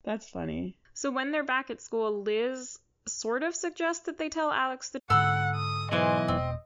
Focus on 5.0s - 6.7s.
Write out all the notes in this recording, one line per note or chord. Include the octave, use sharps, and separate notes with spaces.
G#2 D3 A4 F#5 B5 E6
D#6
B1 E3 G#4 C5 D#5
E1 B2 C4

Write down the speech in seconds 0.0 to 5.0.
That's funny. So when they're back at school, Liz sort of suggests that they tell Alex the